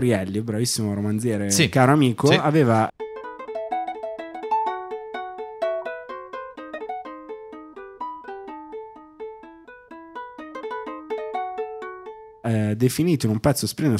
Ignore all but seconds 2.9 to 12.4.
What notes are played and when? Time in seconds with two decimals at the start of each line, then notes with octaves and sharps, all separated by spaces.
3.00 A4
3.16 C5
3.24 D#4 B4
3.39 C5
3.48 A4
3.55 E5
3.71 E4 F#5
3.87 F#5
3.95 A4
4.03 E5
4.18 E4 E5
4.34 F#5
4.43 A4
4.51 A5
4.66 F#4 F#5
4.91 A4
5.14 F#4 F#5
5.38 A4
5.62 F#4 E5
5.85 B4 E5
6.09 F#4 C5
6.33 B4 C5
6.57 D#4 C5
6.73 D#5
6.81 A4
6.89 F#5
7.05 D#4 C5
7.29 A4
7.52 D#4
7.76 G4 B4
8.00 D#4 B5
8.24 G4 B4
8.48 D#4 A5
8.72 A4
8.96 D#4
9.20 A4
9.43 E4
9.67 B4
9.91 E4
10.15 B4
10.38 D#4 D#5
10.55 C5
10.63 A4
10.71 B4
10.86 D#4 C5
11.10 A4
11.18 D#5
11.34 F#4 F#5
11.58 A4
11.82 F#4
12.06 A4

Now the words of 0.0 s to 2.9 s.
Rielli, bravissimo romanziere, Sì. caro amico, Sì. aveva